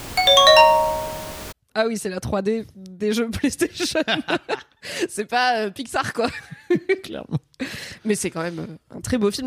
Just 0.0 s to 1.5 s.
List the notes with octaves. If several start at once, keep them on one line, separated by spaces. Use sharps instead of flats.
F#5
C#5
C#6
D#5
A#5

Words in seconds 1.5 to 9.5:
ah oui, c'est la 3D des jeux PlayStation. c'est pas euh, Pixar quoi. clairement. Mais c'est quand même euh, un très beau film.